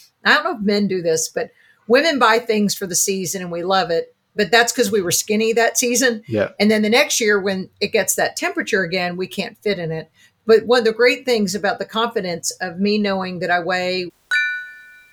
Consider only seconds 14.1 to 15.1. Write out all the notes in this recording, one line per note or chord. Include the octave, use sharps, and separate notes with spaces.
F#6 A6 D7